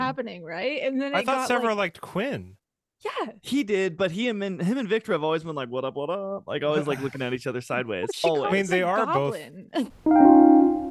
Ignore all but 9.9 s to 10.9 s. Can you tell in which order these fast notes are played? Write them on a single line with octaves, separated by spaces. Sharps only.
D#4 F5 G5 C#4 F4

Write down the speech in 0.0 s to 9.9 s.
happening, right?" And then I thought got, Sevro like, liked Quinn. Yeah, He did, but he and him and Victra have always been like, "What up? What up?" Like always like looking at each other sideways. She always. I mean, they are both- goblin.